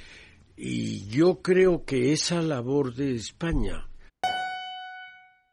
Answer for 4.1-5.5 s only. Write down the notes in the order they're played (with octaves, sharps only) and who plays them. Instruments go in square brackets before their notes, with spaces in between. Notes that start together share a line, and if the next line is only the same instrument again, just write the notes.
[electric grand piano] F#5